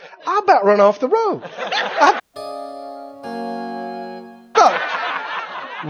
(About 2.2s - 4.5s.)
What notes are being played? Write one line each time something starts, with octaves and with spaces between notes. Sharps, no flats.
C#4 G#4 D5 D#5 F5
F#3 A#3 F5 G#5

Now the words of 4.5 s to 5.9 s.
thought,